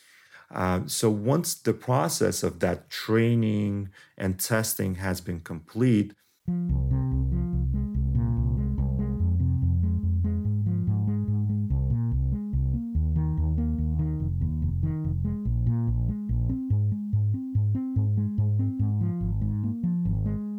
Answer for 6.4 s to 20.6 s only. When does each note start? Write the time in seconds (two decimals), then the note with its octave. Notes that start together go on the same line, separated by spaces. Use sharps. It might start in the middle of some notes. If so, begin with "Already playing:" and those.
6.48 F3
6.69 C2
6.91 C3
7.12 C2
7.32 F3
7.53 C2
7.74 G#3
7.94 C2
8.15 A#2
8.37 C2
8.57 G#3
8.78 C2
8.99 G#3
9.20 F2
9.40 C3
9.62 F2
9.83 G#3
10.03 F2
10.24 G#3
10.45 G#2
10.66 F3
10.87 G#2
11.07 G#3
11.28 G#2
11.49 G#3
11.70 C2
11.90 A#2
12.11 C2
12.32 G#3
12.53 C2
12.74 A#3
12.95 D#2
13.16 D#3
13.37 D#2
13.58 A#3
13.78 D#2
13.99 D#3
14.20 F1
14.41 D#2
14.62 F1
14.83 D#3
15.04 F1
15.25 G#3
15.45 A#1
15.67 A#2
15.87 A#1
16.09 G#3
16.29 A#1
16.49 C4
16.70 G#2
16.92 G#3
17.13 G#2
17.34 C4
17.55 G#2
17.75 C4
17.96 G#2
18.17 G#3
18.38 G#2
18.59 C4
18.79 G#2
19.01 F3
19.21 G#1
19.41 G#2
19.63 A#3
19.83 F3
20.05 G#1
20.26 G#3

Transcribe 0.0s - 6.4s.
Uh, so once the process of that training and testing has been complete,